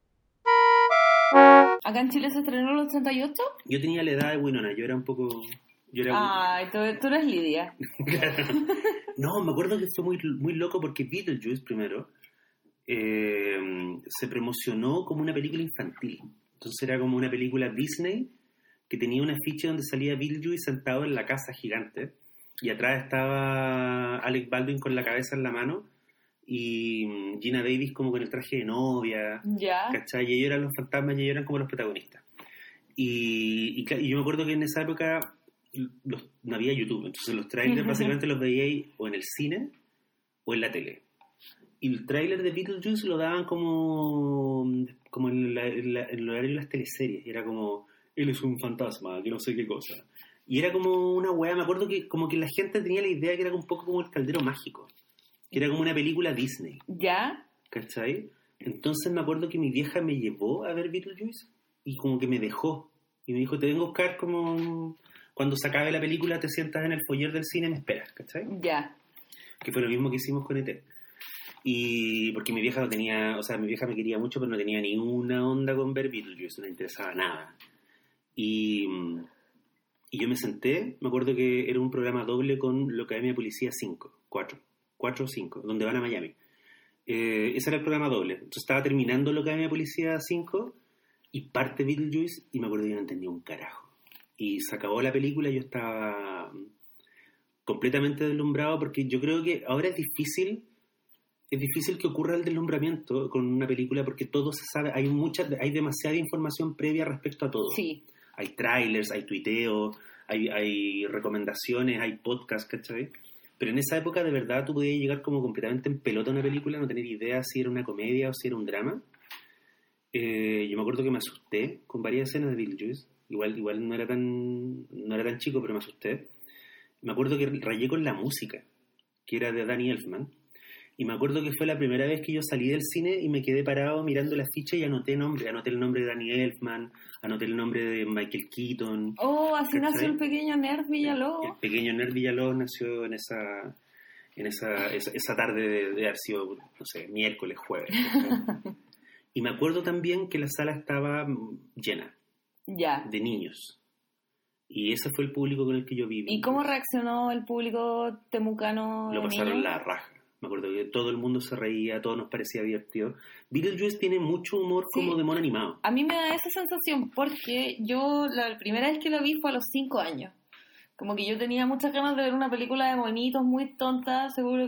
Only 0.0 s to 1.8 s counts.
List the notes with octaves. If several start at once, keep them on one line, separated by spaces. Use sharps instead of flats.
A#4 B5
E5 F5 D6
C#4 F#4 A#4